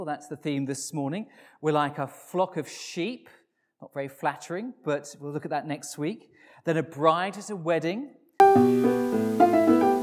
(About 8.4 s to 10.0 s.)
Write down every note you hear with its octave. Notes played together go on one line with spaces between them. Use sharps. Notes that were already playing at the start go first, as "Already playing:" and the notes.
Already playing: G4 G5
B2
B3
A2
A2 F4 F5
E4 E5
B3 E4 E5
G4 G5